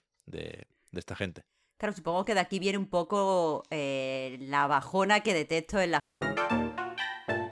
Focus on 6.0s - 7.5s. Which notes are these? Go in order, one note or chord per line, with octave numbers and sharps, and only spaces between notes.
G#1 C#3 E3 F6 A#6
F4 A4 D5 G5 G6
D#2 A#2 A#3 A5
F4 F#4
G5 A5 B5 A#6
G2 A#2 A3 A5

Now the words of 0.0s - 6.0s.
de, de esta gente. Claro, supongo que de aquí viene un poco eh, la bajona que detecto en la